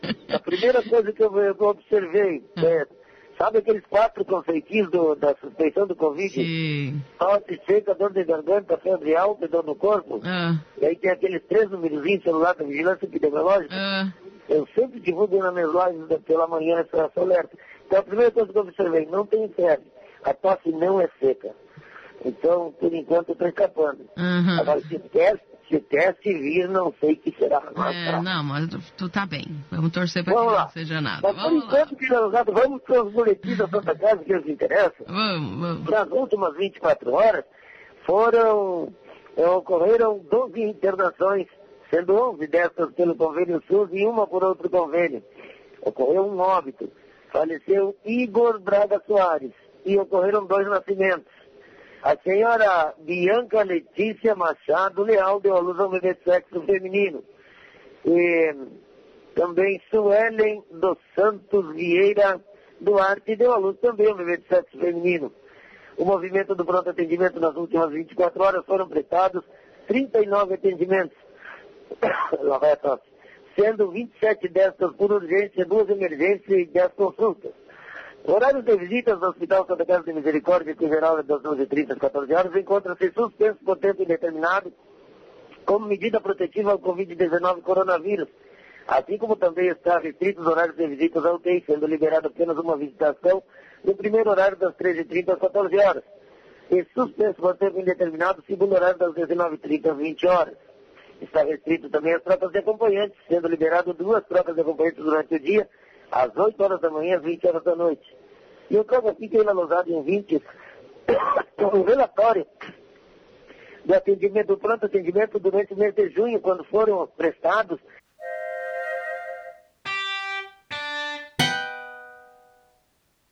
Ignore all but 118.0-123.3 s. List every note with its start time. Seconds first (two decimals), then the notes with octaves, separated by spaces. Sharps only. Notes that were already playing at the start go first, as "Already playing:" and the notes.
118.20 C5 D#5 F5
119.86 G4
120.71 D4
121.39 B4 D#5 F#5 G5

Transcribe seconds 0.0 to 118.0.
a primeira coisa que eu, eu observei, Ah. é, sabe aqueles quatro confeitinhos do, da suspeição do Covid? Sim. Tosse seca, dor de garganta, febre alta e dor no corpo. Ah, E aí tem aqueles três númerozinhos celular da vigilância epidemiológica. ah, Eu sempre divulgo nas minhas lives pela manhã essa, alerta. Então a primeira coisa que eu observei, não tem febre. A tosse não é seca. Então, por enquanto, eu estou escapando. aham. Agora, se teste, se teste vir, não sei o que será. É, não, mas tu, tu tá bem. Vamos torcer pra Vamos que lá. não seja nada. Mas por Vamos lá. enquanto, que usado, vamos para os boletins da Santa Casa que nos interessam. Vamos, vamos. Nas últimas 24 horas, foram, eh, ocorreram 12 internações, sendo 11 dessas pelo convênio SUS e uma por outro convênio. Ocorreu um óbito. Faleceu Igor Braga Soares e ocorreram dois nascimentos. A senhora Bianca Letícia Machado Leal deu à luz a um bebê de sexo feminino. E também Suelen dos Santos Vieira Duarte deu à luz também um bebê de sexo feminino. O movimento do pronto atendimento nas últimas 24 horas foram prestados 39 atendimentos, sendo 27 destas por urgência, duas emergências e 10 consultas. Horários de visitas no Hospital Santa Casa de Misericórdia, que geral é das 12h30 às 14 horas, encontra-se suspenso por tempo indeterminado como medida protetiva ao Covid-19 coronavírus, assim como também está restrito os horários de visitas ao UTI, sendo liberada apenas uma visitação no primeiro horário das 13h30 às 14 horas, e suspenso por tempo indeterminado, segundo horário das 19h30 às 20 horas. Está restrito também as trocas de acompanhantes, sendo liberado duas trocas de acompanhantes durante o dia, às 8 horas da manhã às 20 horas da noite. E eu trago aqui que ele analisado em 20, um relatório do atendimento, do pronto atendimento durante o mês de junho, quando foram prestados